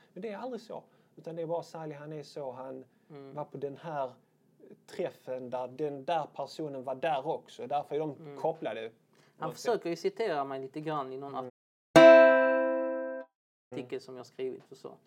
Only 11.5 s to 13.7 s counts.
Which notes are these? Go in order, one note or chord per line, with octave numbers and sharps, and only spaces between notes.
C4 E4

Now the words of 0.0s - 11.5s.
Men det är aldrig så. Utan det är bara Sally, han är så, han Mm. var på den här träffen där den där personen var där också. Därför är de Mm. kopplade. Han något försöker ju citera mig lite grann i någon Mm.